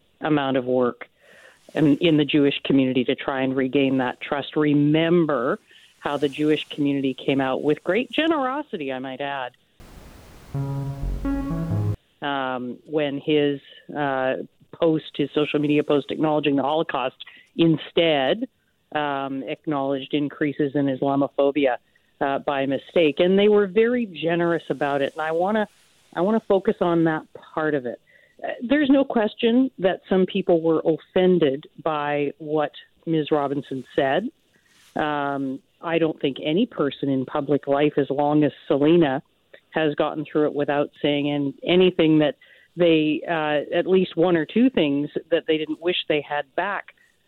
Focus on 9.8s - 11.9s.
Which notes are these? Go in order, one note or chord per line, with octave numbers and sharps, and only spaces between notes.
C#3
F#1
C#4
E3
G#2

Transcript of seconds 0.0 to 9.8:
amount of work in, in the Jewish community to try and regain that trust. Remember how the Jewish community came out with great generosity, I might add,